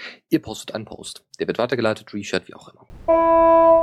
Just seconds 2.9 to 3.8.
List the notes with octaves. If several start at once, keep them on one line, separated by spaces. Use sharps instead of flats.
E4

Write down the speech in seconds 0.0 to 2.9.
ihr postet einen Post. Der wird weitergeleitet, reshared, wie auch immer.